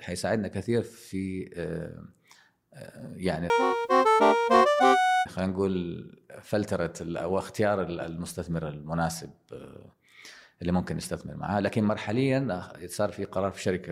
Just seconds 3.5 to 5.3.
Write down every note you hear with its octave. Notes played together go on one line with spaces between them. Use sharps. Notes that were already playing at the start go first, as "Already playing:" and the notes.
Already playing: A#4
C4 F#4
C4 F#4 C5
A4
A3 D4 G4 A#4
A#3 F#4 C5
D5
C4 G4 F#5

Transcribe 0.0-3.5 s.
حيساعدنا كثير في يعني